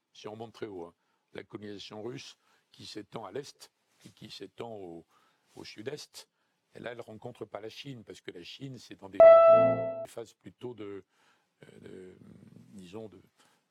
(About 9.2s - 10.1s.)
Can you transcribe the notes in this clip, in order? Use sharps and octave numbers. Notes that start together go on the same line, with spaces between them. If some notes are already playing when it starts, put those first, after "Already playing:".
Already playing: E5
A#1 A#2 A3 C4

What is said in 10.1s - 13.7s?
phases plutôt de, euh, disons,